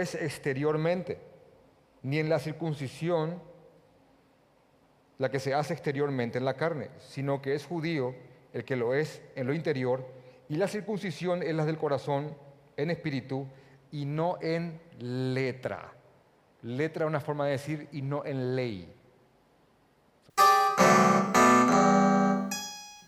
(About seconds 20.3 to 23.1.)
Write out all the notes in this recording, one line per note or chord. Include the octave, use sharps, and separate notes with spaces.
G4 G#4 D5
C2 D3 E3 F#3 A3
B2 A3 B3 D4
E2 G2
G#5